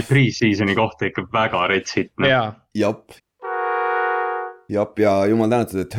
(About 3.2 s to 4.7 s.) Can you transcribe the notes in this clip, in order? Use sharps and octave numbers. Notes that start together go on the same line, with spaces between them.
F#4 G#4 A#4 B4